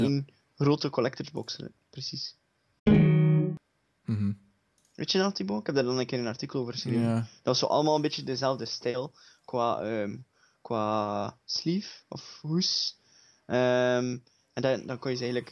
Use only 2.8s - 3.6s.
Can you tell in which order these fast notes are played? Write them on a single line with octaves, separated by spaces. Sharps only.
G#3 D#3 F#3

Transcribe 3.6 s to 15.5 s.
Mhm. Weet je dat, Thibaut? Ik heb daar dan een keer een artikel over geschreven. Dat was zo allemaal een beetje dezelfde stijl qua, ehm, qua sleeve of hoes. En dan, dan kon je ze eigenlijk